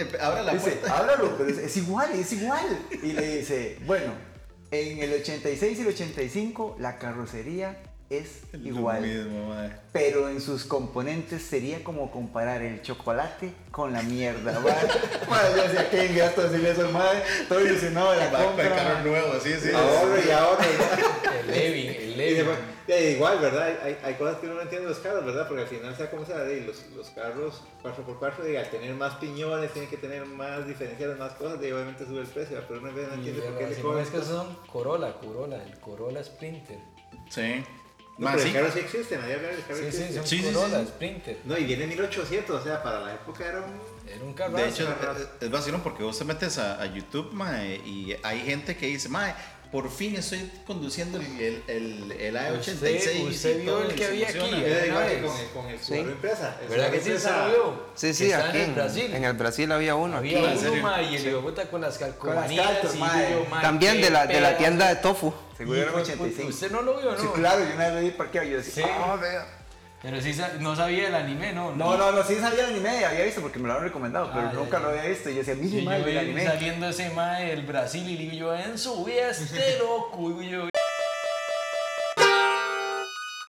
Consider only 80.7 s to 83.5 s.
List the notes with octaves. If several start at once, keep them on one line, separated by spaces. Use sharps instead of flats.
D5 E5
A3 G4 A#4 D#6 F#6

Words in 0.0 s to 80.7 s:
abre la Dice, puerta. ábralo, pero es, es igual, es igual. Y le dice, bueno, en el 86 y el 85 la carrocería es Lo igual. mismo. Pero en sus componentes sería como comparar el chocolate con la mierda. ¿va? Madre, yo decía, qué decirle eso madre. Todo ilusionado de la Va compra. carro nuevo, sí, sí. Ahorro y ahorro. El Levin, el Y eh, igual, ¿verdad? Hay, hay, cosas que uno no entiende de los carros, ¿verdad? Porque al final, sea como sea, de, los, los carros 4x4, y al tener más piñones, tienen que tener más diferenciales, más cosas, y obviamente sube el precio, pero uno no Y entiende por qué le si cobran. no es que son Corolla, Corolla, el Corolla Sprinter. Sí. No, Mae, pero sí. el carro sí existe, nadie habla del carro Sí, sí, son Sí, sí, Corolla, sí. Sprinter. No, y viene 1800, o sea, para la época era un... Era un carro. De hecho, es, es vacilón porque vos te metes a, a YouTube, mae, y hay gente que dice, mae, por fin estoy conduciendo el, el, el, el A86. Usted- usted y vio todo, el que había aquí, Era igual con el, con el Sí. Impresa. El ¿Verdad que sí se vio? Sí, sí, aquí en el Brasil. en el Brasil había uno. Había aquí. ¿en uno, ma, y el puta con las calcomanías. cartas, y ma, yo, ma, También de la, de la tienda de tofu. Seguro era Hijo un de puta, 85. ¿Usted no lo vio, no? Sí, claro, yo una vez vi parqueado y yo decía, Sí. "Ah, vea". Pero sí no sabía el anime, ¿no? No, no, no, sí sabía el anime, había visto porque me lo habían recomendado, pero Ah, nunca ya. lo había visto. Y yo decía, Y mire, yo madre, el vi anime. saliendo ese mae del Brasil y digo yo, Enzo, ve a este loco, y yo,